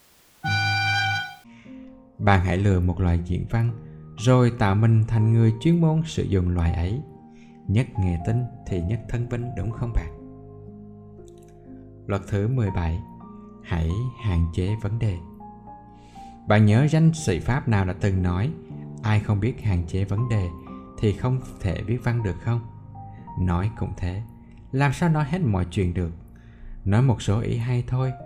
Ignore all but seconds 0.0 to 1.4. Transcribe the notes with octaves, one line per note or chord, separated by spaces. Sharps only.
G#2 D#3 F#5 G5